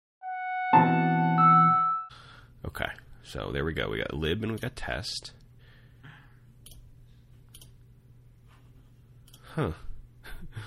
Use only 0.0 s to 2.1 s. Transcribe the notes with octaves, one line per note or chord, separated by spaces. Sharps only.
F#5
B2 E3 C4 A5
E6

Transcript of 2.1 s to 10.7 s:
Okay. So there we go. We got lib and we got test. Huh.